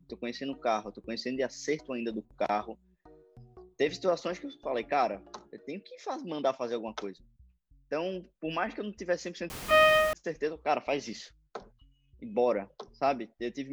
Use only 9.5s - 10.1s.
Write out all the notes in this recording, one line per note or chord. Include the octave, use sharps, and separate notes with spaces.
D#5